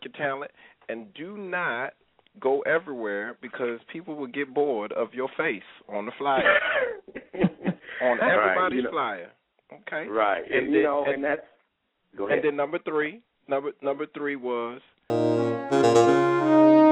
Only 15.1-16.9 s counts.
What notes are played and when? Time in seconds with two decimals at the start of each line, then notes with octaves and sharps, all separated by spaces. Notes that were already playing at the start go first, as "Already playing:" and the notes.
Already playing: A#2 D#4
15.36 C#4
15.71 C#3 F4
15.83 A#2
15.94 A#2
16.07 C#3
16.41 D#4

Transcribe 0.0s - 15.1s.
your talent and do not go everywhere because people will get bored of your face on the flyer. on Right, everybody's you know. flyer. Okay. Right. And, And you then- know, and- and that's go ahead. And then number three, number number three was